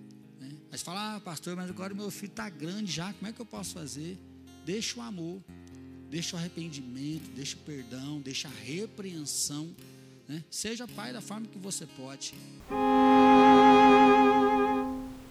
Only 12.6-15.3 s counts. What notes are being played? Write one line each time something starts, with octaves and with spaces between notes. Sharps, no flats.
C4 G#4